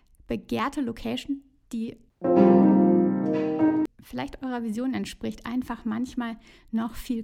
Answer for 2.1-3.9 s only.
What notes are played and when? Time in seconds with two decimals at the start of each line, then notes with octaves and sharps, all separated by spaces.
2.24 F3 C4
2.37 G3
2.48 A#3
2.61 D#4
2.73 F3
3.22 D#3
3.59 D#4